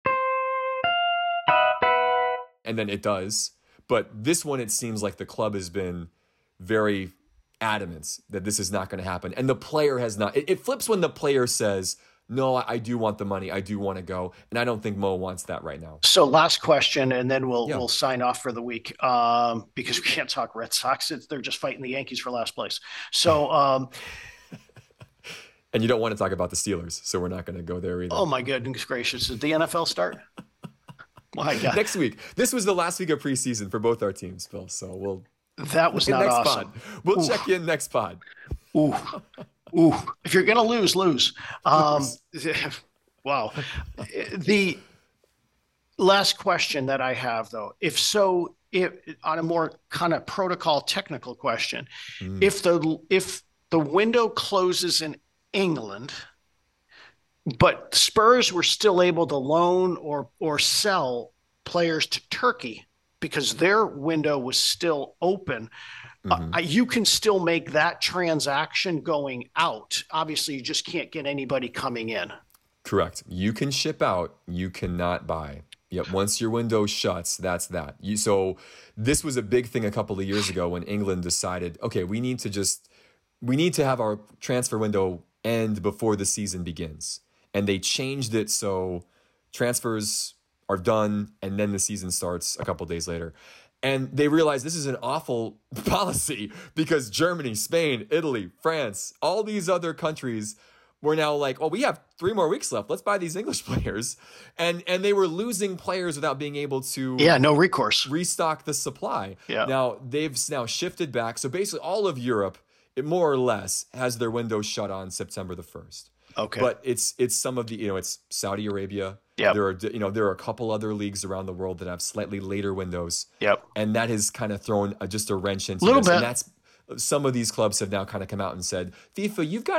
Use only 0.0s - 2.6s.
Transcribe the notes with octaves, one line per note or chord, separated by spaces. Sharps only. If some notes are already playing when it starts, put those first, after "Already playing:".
C5
F5
D#5 E5 F#5 B5
B4 E5 F#5